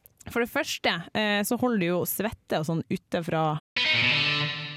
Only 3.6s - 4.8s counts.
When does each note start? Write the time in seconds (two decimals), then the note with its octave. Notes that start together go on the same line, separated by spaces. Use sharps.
3.77 B3
3.85 D#4
3.94 A#2
4.02 B2
4.11 D3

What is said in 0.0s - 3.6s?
For det første eh, så holder du jo svette og sånn ute fra,